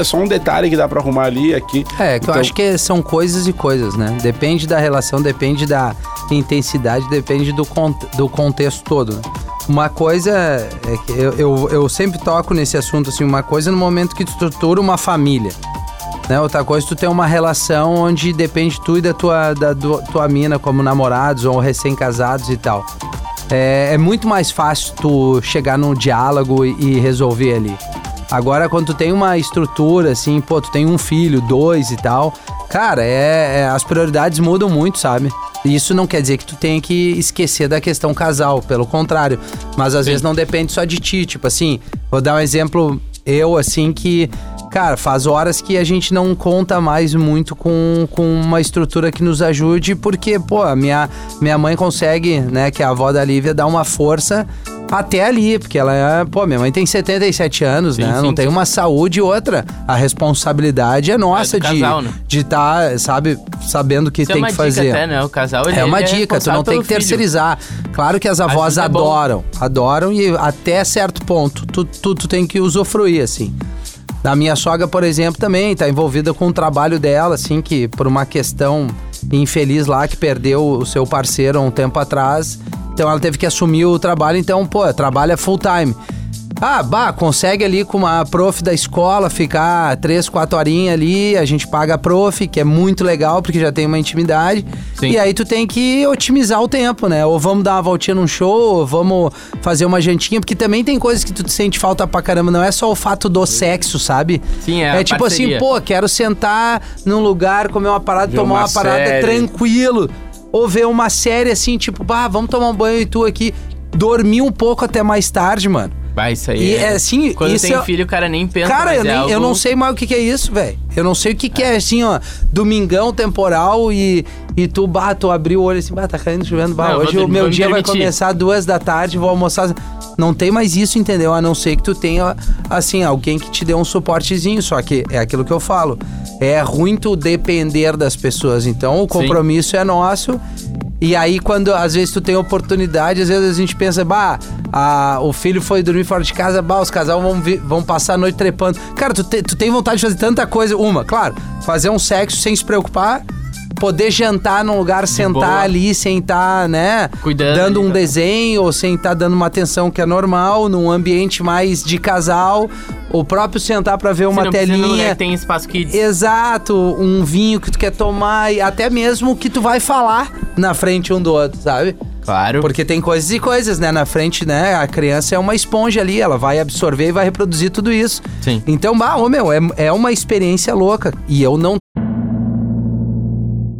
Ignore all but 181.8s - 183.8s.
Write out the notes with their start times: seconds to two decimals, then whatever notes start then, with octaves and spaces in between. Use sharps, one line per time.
181.96 A#1 A#2 G#3 A3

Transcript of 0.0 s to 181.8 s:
só um detalhe que dá pra arrumar ali, aqui. É, que eu Então- acho que são coisas e coisas, né? Depende da relação, depende da intensidade, depende do, con- do contexto todo. né? Uma coisa é que eu, eu, eu sempre toco nesse assunto, assim, uma coisa no momento que tu estrutura uma família. Né? Outra coisa, tu tem uma relação onde depende tu e da tua, da do- tua mina como namorados ou recém-casados e tal. É, é muito mais fácil tu chegar num diálogo e, e resolver ali. Agora, quando tu tem uma estrutura, assim, pô, tu tem um filho, dois e tal, cara, é, é- as prioridades mudam muito, sabe? E Isso não quer dizer que tu tenha que esquecer da questão casal, pelo contrário. Mas às vezes não depende só de ti. Tipo assim, vou dar um exemplo, eu, assim, que, cara, faz horas que a gente não conta mais muito com, com uma estrutura que nos ajude, porque, pô, a minha, minha mãe consegue, né, que é a avó da Lívia, dar uma força até ali, porque ela é. Pô, minha mãe tem 77 anos, Sim, né? sim. Não tem uma saúde e outra. A responsabilidade é nossa É de casal, né? de estar, sabe, sabendo o que Isso é tem uma que fazer. dica até, né? O casal, ele É uma ele dica, tu não tem que filho. terceirizar. Claro que as avós é adoram, adoram e até certo ponto tu, tu, tu tem que usufruir, assim. A minha sogra, por exemplo, também tá envolvida com o trabalho dela, assim, que por uma questão infeliz lá, que perdeu o seu parceiro há um tempo atrás. Então ela teve que assumir o trabalho, então, pô, trabalha full time. Ah, bah, consegue ali com uma prof da escola ficar três, quatro horinhas ali, a gente paga a prof, que é muito legal, porque já tem uma intimidade. Sim. E aí tu tem que otimizar o tempo, né? Ou vamos dar uma voltinha num show, ou vamos fazer uma jantinha, porque também tem coisas que tu sente falta pra caramba, não é só o fato do sexo, sabe? Sim, é a É tipo parceria. assim, pô, quero sentar num lugar, comer uma parada, Ver tomar uma uma, parada série. tranquilo. Ou ver uma série assim, tipo, bah, vamos tomar um banho e tu aqui. Dormir um pouco até mais tarde, mano. Vai, isso aí. E é assim, Quando tem é- filho, o cara nem pensa. Cara, eu, é nem- eu algo- não sei mais o que, que é isso, velho. Eu não sei o que, que é, assim, ó, domingão temporal e, e tu, bah, tu abriu o olho assim, bah, tá caindo chovendo, bah, Não, hoje vou- o meu dia vai começar duas da tarde, vou almoçar. Não tem mais isso, entendeu? A não ser que tu tenha, assim, alguém que te dê um suportezinho, só que é aquilo que eu falo. É ruim tu depender das pessoas, então o compromisso é nosso. E aí, quando às vezes tu tem oportunidade, às vezes a gente pensa, bah, a- o filho foi dormir fora de casa, bah, os casal vão, vão passar a noite trepando. Cara, tu, te- tu tem vontade de fazer tanta coisa. Uma, claro, fazer um sexo sem se preocupar, poder jantar num lugar, sentar boa. ali sem estar, né, Cuidando dando um tá? desenho ou sem estar dando uma atenção que é normal, num ambiente mais de casal, o próprio sentar pra ver uma telinha. que tem espaço kids. Exato, um vinho que tu quer tomar e até mesmo o que tu vai falar na frente um do outro, sabe? Claro. Porque tem coisas e coisas, né? Na frente, né? A criança é uma esponja ali, ela vai absorver e vai reproduzir tudo isso. Sim. Então, bah, ô meu, é, é uma experiência louca. E eu não